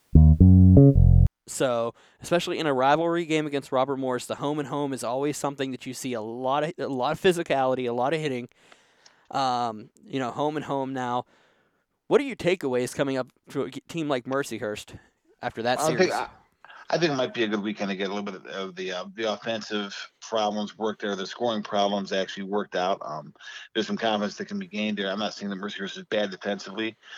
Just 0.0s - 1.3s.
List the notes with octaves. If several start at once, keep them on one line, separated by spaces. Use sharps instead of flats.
D#2
F#2
C#3
F1